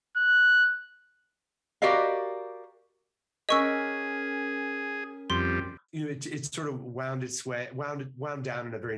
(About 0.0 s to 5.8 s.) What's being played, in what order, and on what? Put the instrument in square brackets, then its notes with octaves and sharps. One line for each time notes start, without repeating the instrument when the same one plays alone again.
[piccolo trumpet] F#6
[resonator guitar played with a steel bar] F#4 G4 A#4 D5 D#5 F5
[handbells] C#4 A#4 B6 [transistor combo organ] G#4 [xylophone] D#5 C#6 E6
[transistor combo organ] F2 G3 [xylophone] C6